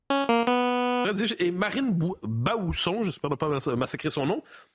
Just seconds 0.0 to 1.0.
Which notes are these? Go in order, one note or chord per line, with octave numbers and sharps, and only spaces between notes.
C#4
A#3
B3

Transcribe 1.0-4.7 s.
et Marine Baousson, je ne pas massacrer son nom,